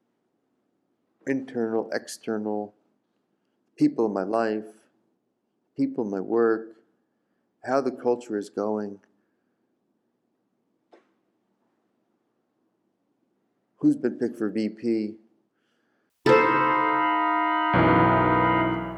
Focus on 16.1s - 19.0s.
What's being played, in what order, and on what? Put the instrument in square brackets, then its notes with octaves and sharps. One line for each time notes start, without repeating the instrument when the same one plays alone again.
[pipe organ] D#4 F5 B5 [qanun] A4 C5
[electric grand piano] B1 F#2 E3